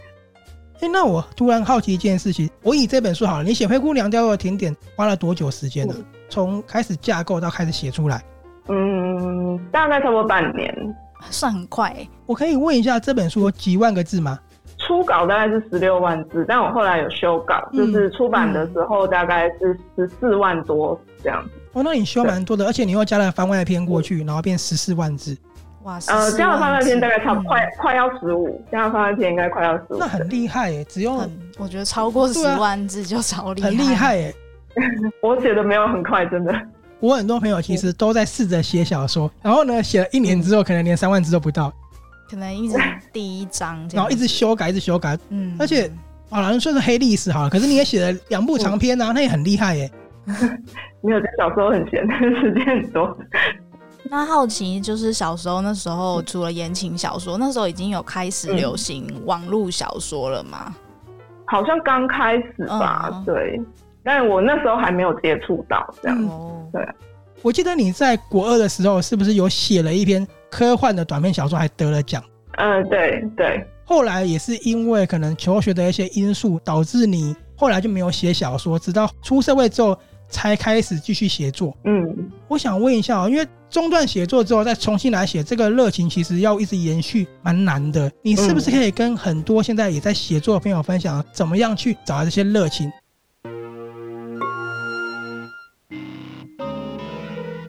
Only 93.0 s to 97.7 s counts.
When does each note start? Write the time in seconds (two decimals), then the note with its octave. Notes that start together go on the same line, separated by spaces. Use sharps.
93.45 A#2
94.41 G4 F6
95.91 G2 C3 D#4 C7
96.59 D2 G#3 C4 C#5 A#5 D#6
96.98 E3 A#4 B4 B5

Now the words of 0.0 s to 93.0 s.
哎，那我突然好奇一件事情，我以这本书好了，你写《灰姑娘掉落的甜点》花了多久时间呢？从开始架构到开始写出来，嗯，大概差不多半年，算很快。我可以问一下，这本书有几万个字吗？初稿大概是十六万字，但我后来有修稿，就是出版的时候大概是十四万多这样子。哦，那你修蛮多的，而且你又加了番外篇过去，然后变十四万字。哇，呃，加上番外篇大概差快快要十五，加上番外篇应该快要十五。那很厉害耶，只用我觉得超过十万字就超厉害，很厉害耶。我写的没有很快，真的。我很多朋友其实都在试着写小说，然后呢，写了一年之后，可能连三万字都不到，可能一直第一章，然后一直修改，一直修改。嗯，而且好像说是黑历史好了，可是你也写了两部长篇啊，那也很厉害耶。没有，小时候很闲，时间很多。那好奇就是小时候那时候，除了言情小说，那时候已经有开始流行网络小说了吗？好像刚开始吧，嗯、对。但我那时候还没有接触到这样。嗯、对，我记得你在国二的时候，是不是有写了一篇科幻的短篇小说，还得了奖？嗯，对对。后来也是因为可能求学的一些因素，导致你后来就没有写小说，直到出社会之后。才开始继续写作。嗯，我想问一下啊，因为中断写作之后再重新来写，这个热情其实要一直延续，蛮难的。你是不是可以跟很多现在也在写作的朋友分享，怎么样去找到这些热情？